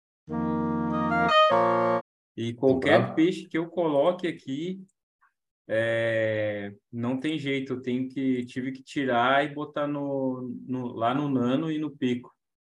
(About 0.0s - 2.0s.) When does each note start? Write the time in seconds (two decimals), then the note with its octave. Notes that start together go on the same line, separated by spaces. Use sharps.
0.30 F2 D#3 A#3
0.90 D#5
1.10 F5
1.29 D#5
1.49 A#2 F3 A#3 C#5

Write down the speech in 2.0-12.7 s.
E qualquer peixe que eu coloque aqui, é, não tem jeito, eu tenho que tive que tirar e botar no, no lá no nano e no pico.